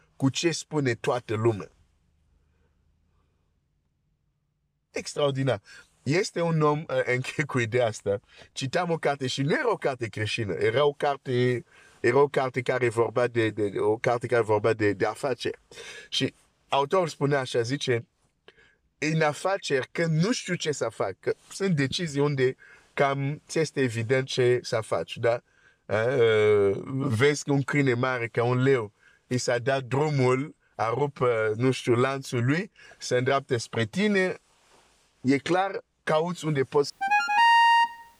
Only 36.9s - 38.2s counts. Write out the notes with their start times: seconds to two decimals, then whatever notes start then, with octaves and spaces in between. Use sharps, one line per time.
37.01 G5
37.10 G#5
37.19 F6
37.28 G#5
37.37 A#5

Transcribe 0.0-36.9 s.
cu ce spune toată lumea? Extraordinar. Este un om uh, închei cu ideea asta. Citam o carte și nu era o carte creștină, era o carte era o carte care vorba de, de, de o carte care vorba de, de afaceri. Și autorul spune așa, zice, în afaceri că nu știu ce să fac, că sunt decizii unde cam ți este evident ce să faci, da? Uh, vezi că un câine mare ca un leu i s-a dat drumul, a rupt, nu știu, lanțul lui, se îndreaptă spre tine, e clar, cauți unde poți